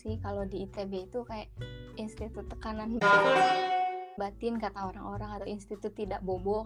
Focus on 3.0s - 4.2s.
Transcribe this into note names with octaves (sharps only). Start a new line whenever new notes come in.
G3
A#4
C4
F#4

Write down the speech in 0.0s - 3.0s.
sih kalau di ITB itu kayak institut tekanan